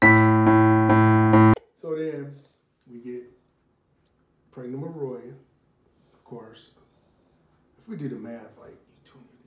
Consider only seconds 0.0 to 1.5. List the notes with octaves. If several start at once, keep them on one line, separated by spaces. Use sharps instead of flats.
A2 B6
A2
A2
A2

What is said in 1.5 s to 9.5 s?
So then we get pregnant with Roy, of course. If we do the math, like, 20,